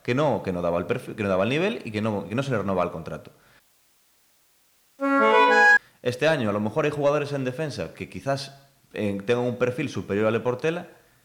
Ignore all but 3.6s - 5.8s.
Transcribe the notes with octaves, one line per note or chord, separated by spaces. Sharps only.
C#4
A3
B4
G#5